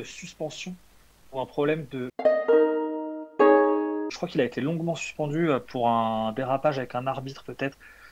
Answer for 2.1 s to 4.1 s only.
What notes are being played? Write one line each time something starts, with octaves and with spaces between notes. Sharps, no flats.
F5
D#5
D#4 A#4
D#4 G#4 C#5